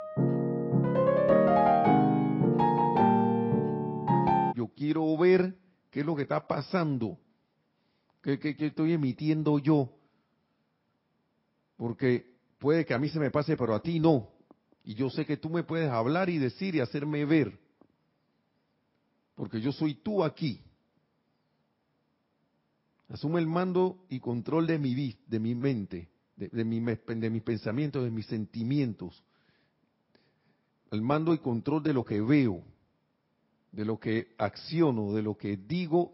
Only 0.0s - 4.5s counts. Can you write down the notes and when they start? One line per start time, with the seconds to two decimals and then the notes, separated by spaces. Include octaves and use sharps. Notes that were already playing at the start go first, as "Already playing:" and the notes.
Already playing: D#5
0.17 C#3 F3 A#3
0.72 C#3 F3 G#3
0.84 B4
0.95 C5
1.07 C#5
1.17 D5
1.28 D#3 G3 A#3 C#5 D#5
1.47 D#5 F5
1.56 G#5
1.66 F5 G5
1.84 C3 D#3 G#3 F#5 G#5
2.41 D3 F3 A#3
2.59 G#5 A#5
2.77 G#5 A#5
2.95 A#2 G3 A#3 G5 A5
3.51 D3 F#3 A3
4.08 C#3 F3 G#3 G#5 A#5
4.27 G5 A5